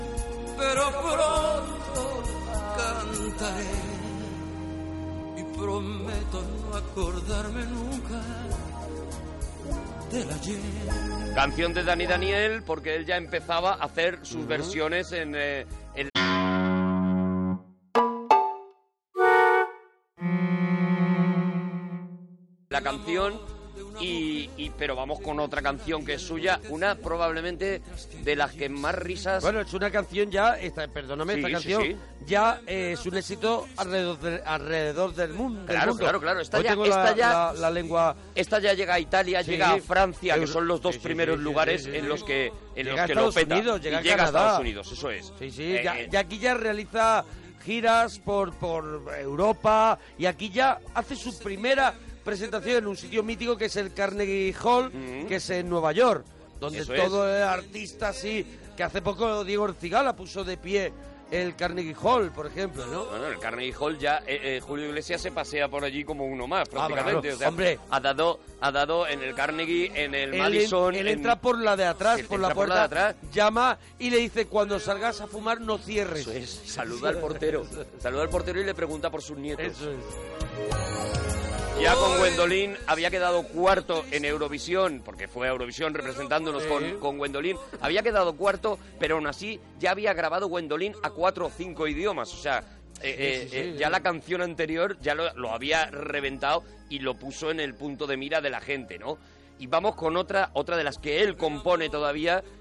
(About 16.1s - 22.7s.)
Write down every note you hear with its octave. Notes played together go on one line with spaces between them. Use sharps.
F#2
A#3 B4 B5
G4 F#5 A5
F#4 A4 A#4 D6
F3 F#3